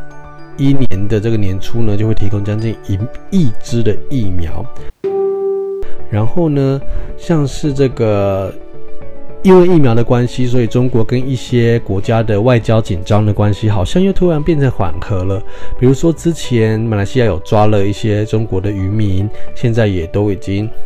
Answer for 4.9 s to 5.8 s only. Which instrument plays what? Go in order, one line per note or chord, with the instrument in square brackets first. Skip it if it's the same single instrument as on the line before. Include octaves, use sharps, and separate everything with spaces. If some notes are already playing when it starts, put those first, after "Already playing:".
[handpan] G4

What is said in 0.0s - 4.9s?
一年的这个年初呢，就会提供将近一亿支的疫苗。